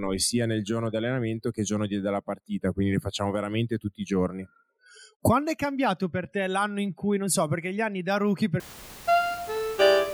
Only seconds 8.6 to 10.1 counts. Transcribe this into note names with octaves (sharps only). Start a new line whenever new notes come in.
F5
A4
G#3 E4 G4 D5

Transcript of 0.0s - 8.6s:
noi, sia nel giorno di allenamento che il giorno di, della partita, quindi le facciamo veramente tutti i giorni. Quando è cambiato per te l'anno in cui, non so, perché gli anni da rookie, per